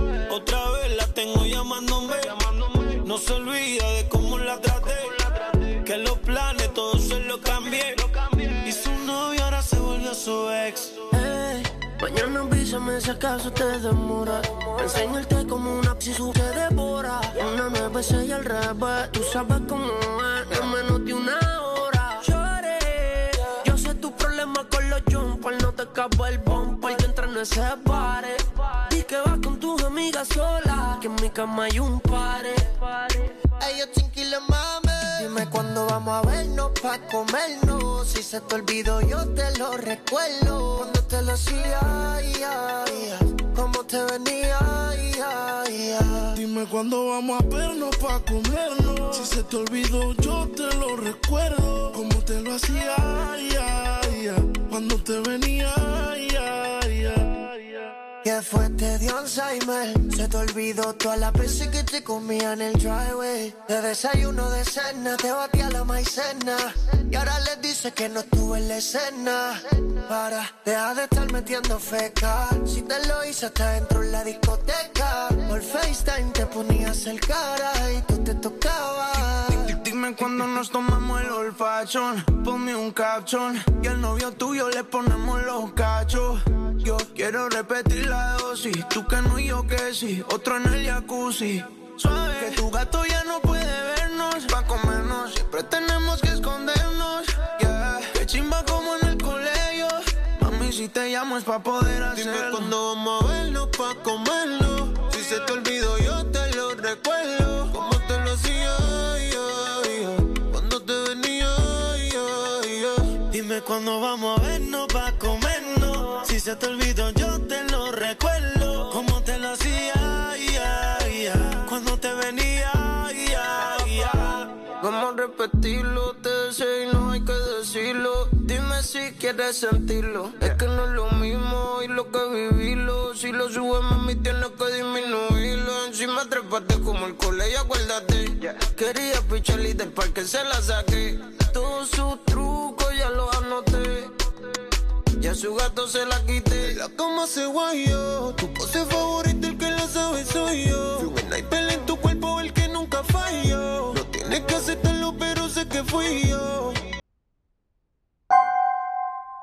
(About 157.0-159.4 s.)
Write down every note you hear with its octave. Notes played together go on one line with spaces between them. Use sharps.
F#5 G5 C6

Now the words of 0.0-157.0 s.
Otra vez, la tengo llamándome. No se olvida de cómo la traté. Que los planes todos se los cambié. Y su novio ahora se volvió su ex. Ey, mañana avísame si acaso te demora. Enseñarte como una psisu que devora. Una nueve y al revés, tú sabes cómo es. En menos de una te acabó el bon porque entre no se pare. Y que vas con tus amigas sola, que en mi cama hay un pare. Ellos chinquiles mami Dime cuándo vamos a vernos pa' comernos. Si se te olvidó, yo te lo recuerdo. Cuando te lo hacía, ya, ya. Cómo te venía, ya. Dime cuándo vamos a vernos pa' comernos. Si se te olvidó, yo te lo recuerdo. Cómo te lo hacía. Cuando te venía. Que fue te dio Alzheimer. Se te olvidó todas las veces que te comía en el driveway. De desayuno de cena te batía la maicena. Y ahora les dice que no estuve en la escena. Para, deja de estar metiendo feca. Si te lo hice hasta dentro en la discoteca. Por FaceTime te ponías el cara y tú te tocabas. Dime cuando nos tomamos el olfachón Ponme un caption. Y al novio tuyo le ponemos los cachos Yo quiero repetir la dosis. Tú que no y yo que sí. Otro en el jacuzzi. Suave. Que tu gato ya no puede vernos. Pa' comernos. Siempre tenemos que escondernos. Yeah. Que chimba como en el colegio. Mami, si te llamo es pa' poder hacerlo. Dime cuando vamos a vernos pa' comerlo. Si se te olvidó yo te lo recuerdo. Como te lo hacía, Cuando te venía, Dime cuando vamos a se te olvidó yo te lo recuerdo Como te lo hacía, Cuando te venía, Vamos a repetirlo, te deseo y no hay que decirlo. Dime si quieres sentirlo. Es que no es lo mismo y lo que vivirlo. Si lo subes, mami, tienes que disminuirlo. Encima trepaste como el colegio, acuérdate. Quería pichar y del parque se la saqué. Todos sus trucos ya los anoté. Ya su gato se la quité. La cama se guayó. Tu pose favorita, el que la sabe soy yo. Fui buena y en tu cuerpo, el que nunca falló. No tienes que aceptarlo, pero sé que fui yo.